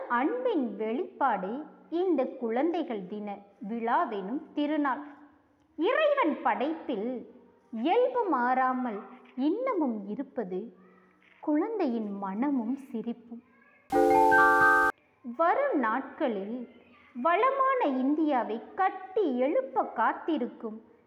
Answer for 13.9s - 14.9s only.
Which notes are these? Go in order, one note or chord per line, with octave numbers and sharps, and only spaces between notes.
D4 F4 A4 C5 G5
G5
A5
G6
D6 F6
D#6 G6